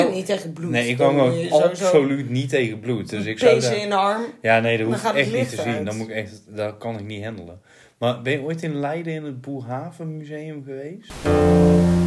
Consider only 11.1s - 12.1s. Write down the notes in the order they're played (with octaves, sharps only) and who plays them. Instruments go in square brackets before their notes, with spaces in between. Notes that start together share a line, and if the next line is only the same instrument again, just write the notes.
[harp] F2 [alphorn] D3